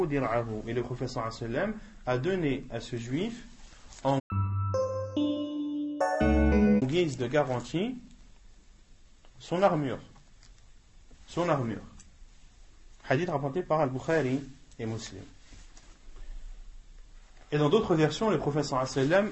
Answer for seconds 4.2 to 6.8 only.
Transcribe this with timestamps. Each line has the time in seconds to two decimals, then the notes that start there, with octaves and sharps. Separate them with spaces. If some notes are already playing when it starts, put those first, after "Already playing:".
4.30 G2 E6
4.74 C5
5.17 D4
6.00 C#5 D#5 F#5 A5
6.20 C#2 A3 D#4 F#6
6.52 G#3 B4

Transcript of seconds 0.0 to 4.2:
le professeur sallam a donné à ce juif, en